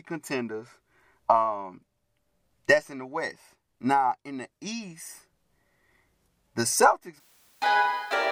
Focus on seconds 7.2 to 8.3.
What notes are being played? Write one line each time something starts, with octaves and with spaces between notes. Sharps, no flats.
G#4 B4 D#5 G#5
E4 G4 A#4 D5